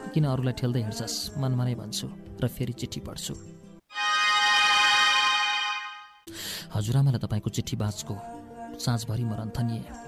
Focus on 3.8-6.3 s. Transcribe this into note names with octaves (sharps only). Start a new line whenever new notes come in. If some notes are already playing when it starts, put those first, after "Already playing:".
G#5 C6 D#6 F#6 G6 A#6